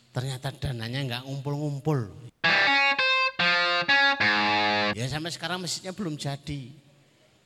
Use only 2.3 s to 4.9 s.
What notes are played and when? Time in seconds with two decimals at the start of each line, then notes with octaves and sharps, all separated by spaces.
2.45 E3 G3
2.67 C#4
2.99 C5
3.40 F3
3.89 C#4
4.21 G#2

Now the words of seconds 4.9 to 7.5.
Ya sampai sekarang masjidnya belum jadi.